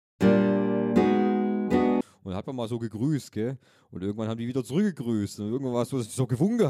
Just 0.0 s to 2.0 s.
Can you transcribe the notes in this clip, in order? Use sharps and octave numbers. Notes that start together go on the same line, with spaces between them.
A#2 G3 A#3 D4
G#3 B3 D#4 F#4
G#3 B3 D4 F#4